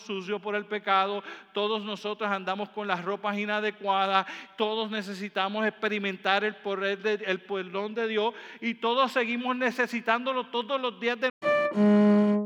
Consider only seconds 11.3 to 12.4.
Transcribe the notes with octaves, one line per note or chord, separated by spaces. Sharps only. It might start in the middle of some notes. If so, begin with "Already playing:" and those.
D5
G#3